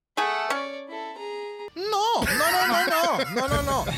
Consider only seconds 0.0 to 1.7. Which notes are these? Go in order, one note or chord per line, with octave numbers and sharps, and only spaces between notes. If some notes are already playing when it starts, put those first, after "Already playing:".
A3 G#4 A4 F#5
C#4 C#5 D5
E4 A4
G#4 A#5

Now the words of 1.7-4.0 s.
No, no, no, no, no, no, no, no.